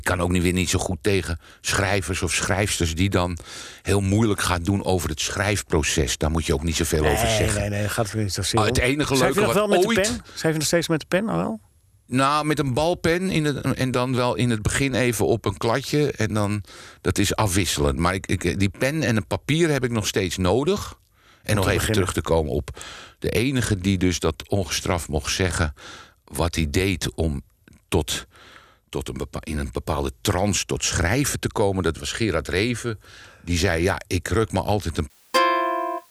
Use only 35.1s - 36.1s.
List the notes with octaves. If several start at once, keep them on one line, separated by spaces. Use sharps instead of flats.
E4 F4 C5